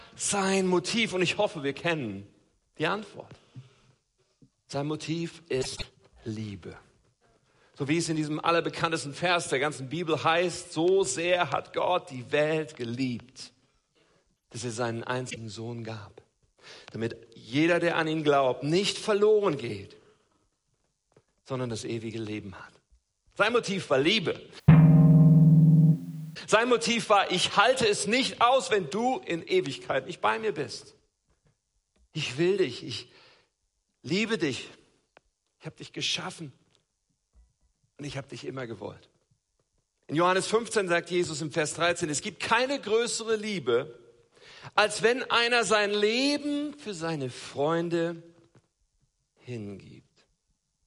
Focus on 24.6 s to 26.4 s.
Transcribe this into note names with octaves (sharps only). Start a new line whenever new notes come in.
D#3 F3 C4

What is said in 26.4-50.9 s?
Sein Motiv war, ich halte es nicht aus, wenn du in Ewigkeit nicht bei mir bist. Ich will dich, ich liebe dich ich habe dich geschaffen und ich habe dich immer gewollt. In Johannes 15 sagt Jesus im Vers 13, es gibt keine größere Liebe, als wenn einer sein Leben für seine Freunde hingibt.